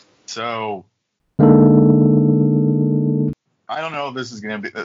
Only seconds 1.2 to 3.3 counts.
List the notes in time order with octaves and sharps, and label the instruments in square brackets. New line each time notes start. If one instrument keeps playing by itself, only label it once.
[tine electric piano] D3 G#3 A#3 D4 D#4 A4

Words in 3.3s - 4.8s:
I don't know if this is going to be.